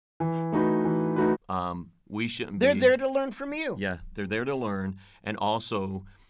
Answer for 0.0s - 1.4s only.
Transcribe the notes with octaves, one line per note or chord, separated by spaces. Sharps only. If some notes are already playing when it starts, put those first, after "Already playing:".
E3
A3 D#4 F#4 B4
E3
A3 D#4 F#4 B4